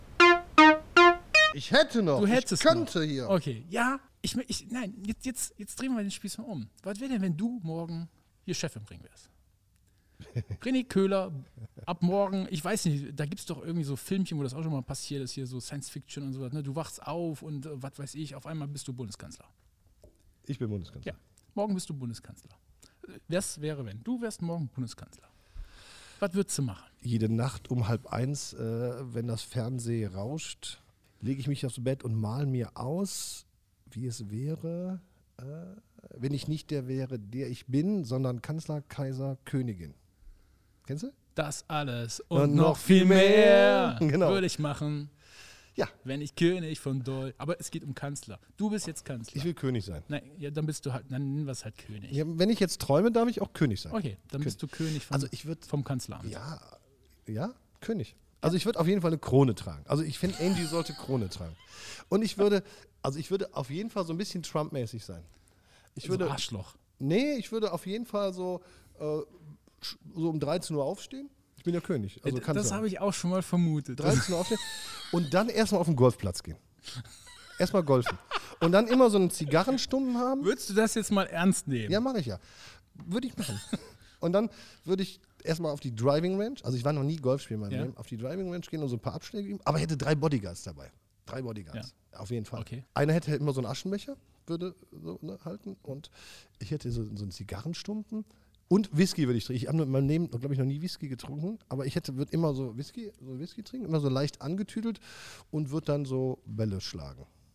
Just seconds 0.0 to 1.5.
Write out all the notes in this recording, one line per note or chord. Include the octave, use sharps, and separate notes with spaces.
F4
D#4
F4
D#5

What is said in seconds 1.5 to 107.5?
Ich hätte noch. Du hättest ich könnte noch. hier. Okay, ja. Ich, ich, nein, jetzt, jetzt, jetzt drehen wir den Spieß mal um. Was wäre denn, wenn du morgen hier Chef im Ring wärst? René Köhler, ab morgen, ich weiß nicht, da gibt es doch irgendwie so Filmchen, wo das auch schon mal passiert ist, hier so Science Fiction und sowas. Ne? Du wachst auf und äh, was weiß ich, auf einmal bist du Bundeskanzler. Ich bin Bundeskanzler. Ja, morgen bist du Bundeskanzler. Was wäre, wenn du wärst morgen Bundeskanzler? Was würdest du machen? Jede Nacht um halb eins, äh, wenn das Fernsehen rauscht, lege ich mich aufs Bett und mal mir aus, wie es wäre, äh, wenn ich nicht der wäre, der ich bin, sondern Kanzler, Kaiser, Königin. Kennst du? Das alles und, Und noch, noch viel mehr, mehr. Genau. würde ich machen, Ja, wenn ich König von Doll. Aber es geht um Kanzler. Du bist jetzt Kanzler. ich will König sein. Nein, ja, dann bist du halt, dann nennen wir es halt König. Ja, wenn ich jetzt träume, darf ich auch König sein. Okay, dann bist du König vom, Also ich würd- vom Kanzleramt. Ja, ja, König. Also ich würde auf jeden Fall eine Krone tragen. Also ich finde, Angie sollte Krone tragen. Und ich würde, also ich würde auf jeden Fall so ein bisschen Trump-mäßig sein. Ich so würde, Arschloch. nee, ich würde auf jeden Fall so, äh, so um 13 Uhr aufstehen. Ich bin ja König, also das Kanzler. habe ich auch schon mal vermutet. 13 Uhr aufstehen und dann erstmal auf den Golfplatz gehen. Erstmal golfen. Und dann immer so einen Zigarrenstumpen haben. Würdest du das jetzt mal ernst nehmen? Ja, mache ich ja. Würde ich machen. Und dann würde ich erstmal auf die Driving Range, also ich war noch nie Golf spielen in meinem Ja. Leben, auf die Driving Range gehen und so ein paar Abschläge geben, aber hätte drei Bodyguards dabei. Drei Bodyguards. Auf jeden Fall. Okay. Einer hätte immer so einen Aschenbecher, würde so ne, halten und ich hätte so, so einen Zigarrenstumpen und Whisky würde ich trinken. Ich habe in meinem Leben, glaube ich, noch nie Whisky getrunken, aber ich hätte, würde immer so Whisky, so Whisky trinken, immer so leicht angetüdelt und würde dann so Bälle schlagen.